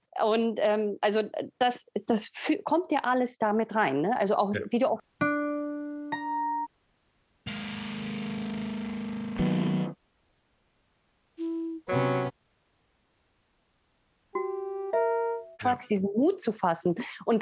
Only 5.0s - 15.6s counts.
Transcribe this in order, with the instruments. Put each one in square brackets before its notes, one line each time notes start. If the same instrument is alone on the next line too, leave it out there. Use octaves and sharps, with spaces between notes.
[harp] D4
A#5
[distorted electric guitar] G#3 A#3
[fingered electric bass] D#3 F#3 B3
[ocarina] E4
[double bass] C3 [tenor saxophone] F#3 [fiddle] B3 C#4 [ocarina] C#5
[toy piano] F#4 [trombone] G4
[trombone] A#4 [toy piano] E5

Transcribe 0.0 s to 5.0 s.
und ähm, also das, das kommt ja alles damit rein. Ne? Also auch, ja. wie du auch